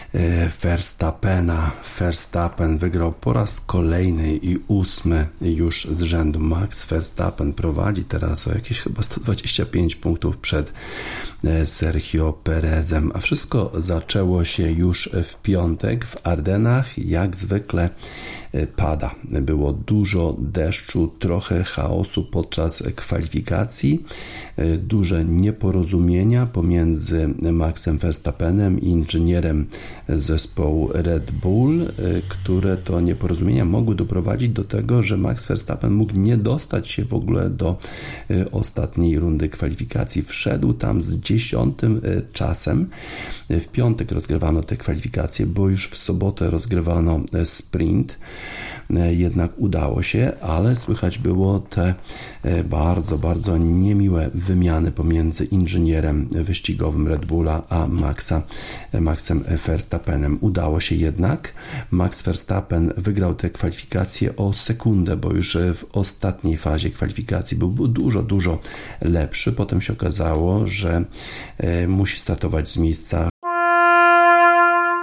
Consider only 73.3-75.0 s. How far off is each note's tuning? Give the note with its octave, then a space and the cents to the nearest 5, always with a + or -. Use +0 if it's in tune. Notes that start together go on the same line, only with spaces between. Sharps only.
F4 -15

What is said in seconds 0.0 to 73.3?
Verstappena. Verstappen wygrał po raz kolejny i ósmy już z rzędu. Max Verstappen prowadzi teraz o jakieś chyba 125 punktów przed e, Sergio Perezem. A wszystko zaczęło się już w piątek w Ardenach. Jak zwykle e, pada. Było dużo deszczu, trochę chaosu podczas kwalifikacji, duże nieporozumienia pomiędzy Maxem Verstappenem i inżynierem zespołu Red Bull, y, które to nieporozumienia mogły doprowadzić do tego, że Max Verstappen mógł nie dostać się w ogóle do y, ostatniej rundy kwalifikacji. Wszedł tam z dziesiątym y, czasem. W piątek rozgrywano te kwalifikacje, bo już w sobotę rozgrywano sprint. Jednak udało się, ale słychać było te bardzo, bardzo niemiłe wymiany pomiędzy inżynierem wyścigowym Red Bulla a Maxa, Maxem Verstappenem. Verstappenem. Udało się jednak. Max Verstappen wygrał te kwalifikacje o sekundę, bo już w ostatniej fazie kwalifikacji był, dużo, dużo lepszy. Potem się okazało, że e, musi startować z miejsca